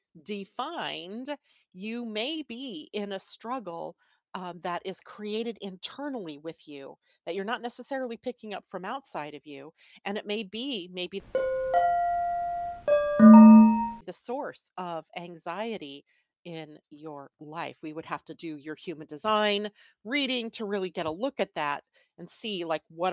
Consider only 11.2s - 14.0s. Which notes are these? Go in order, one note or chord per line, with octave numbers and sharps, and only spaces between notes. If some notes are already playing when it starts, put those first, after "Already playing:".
C5
F5
D5
A3
A#5